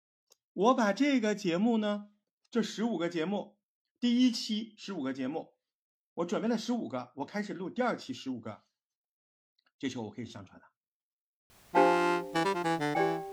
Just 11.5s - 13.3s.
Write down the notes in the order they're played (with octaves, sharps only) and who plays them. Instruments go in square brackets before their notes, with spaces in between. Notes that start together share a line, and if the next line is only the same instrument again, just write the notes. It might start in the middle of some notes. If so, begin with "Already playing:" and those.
[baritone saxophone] F3 [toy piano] D4 G4 C5 F5 A5
[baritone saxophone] E3
G3
F3
E3
D3
[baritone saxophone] E3 [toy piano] G4 D5 G5